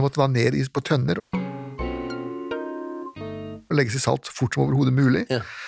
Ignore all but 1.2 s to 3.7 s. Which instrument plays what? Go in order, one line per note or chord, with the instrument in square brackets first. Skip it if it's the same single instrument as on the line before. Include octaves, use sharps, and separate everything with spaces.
[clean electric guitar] C3 G#4 [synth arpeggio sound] F#3 B4 C#7 [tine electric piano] C#4
[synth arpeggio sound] B1 [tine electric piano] B2 C4 C#7 [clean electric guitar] C#4 F#4 A4 [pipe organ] F4
[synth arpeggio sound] F6
[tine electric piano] D#4 G6 [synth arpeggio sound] A#4
[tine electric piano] G1 A3 [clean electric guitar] D#4